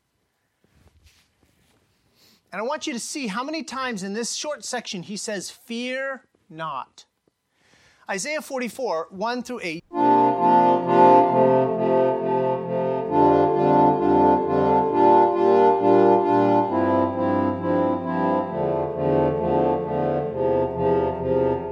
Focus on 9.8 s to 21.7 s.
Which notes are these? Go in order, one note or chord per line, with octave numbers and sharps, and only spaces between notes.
C3 F3 A#3 D4 F4
C3 F3 A#3 D4 F4
C3 F3 A#3 D4 F4
C3 F3 A3
C3 F3 A3
C3 F3 A3
C3 F3 A3
F2 D3 G3 D4 F4
F2 D3 G3 D4 F4
F2 D3 G3 D4 F4
F2 D3 G3 D4 F4
A#2 G3 D4 F4
A#2 G3 D4 F4
A#2 G3 D4 F4
A#2 G3 D4 F4
G2 F3 C4 E4
G2 F3 C4 E4
G2 F3 C4 E4
G2 F3 C4 E4
E2 D3 F3 A3
E2 D3 F3 A3
E2 D3 F3 A3
E2 D3 F3 A3
E2 C3 F3
E2 C3 F3
E2 C3 F3